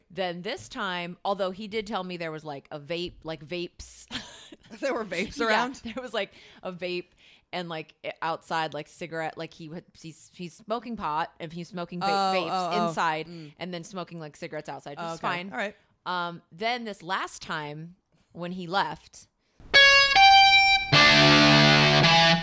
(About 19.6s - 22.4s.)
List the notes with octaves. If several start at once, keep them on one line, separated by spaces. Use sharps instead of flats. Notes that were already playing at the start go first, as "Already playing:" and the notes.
C#5
G5
D2 D4
E3